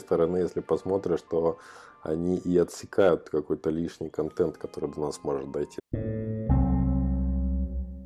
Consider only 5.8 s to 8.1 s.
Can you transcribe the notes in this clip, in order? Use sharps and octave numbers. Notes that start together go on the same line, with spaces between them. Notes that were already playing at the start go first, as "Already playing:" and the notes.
A2
C2 F#3 C4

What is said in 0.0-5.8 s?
стороны, если посмотришь, то они и отсекают какой-то лишний контент, который до нас может дойти.